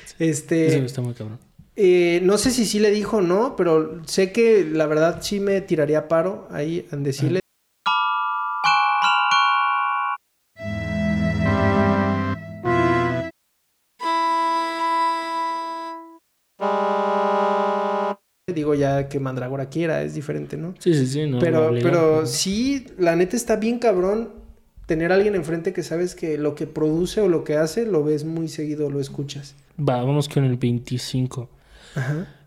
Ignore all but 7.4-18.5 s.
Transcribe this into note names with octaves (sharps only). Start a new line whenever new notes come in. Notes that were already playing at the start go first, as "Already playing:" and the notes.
A5 B5 D6 F6
G#5 C6 C#6 F#6 D7 E7
B5 C6 F6 E7 F7
C#6 F#6 D7
E2 G#2 E5
G2 G3 C4
F2 B2 E4 F4 E5
E4 B5
G3 G#3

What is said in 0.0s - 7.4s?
Este, Eso está muy cabrón. Eh, no sé si sí le dijo o no, pero sé que la verdad sí me tiraría paro ahí en decirle.